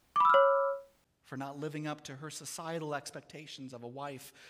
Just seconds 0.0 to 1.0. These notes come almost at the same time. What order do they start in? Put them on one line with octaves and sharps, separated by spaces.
D6 B5 E6 F6 C#5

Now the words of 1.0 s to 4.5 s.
for not living up to her societal expectations of a wife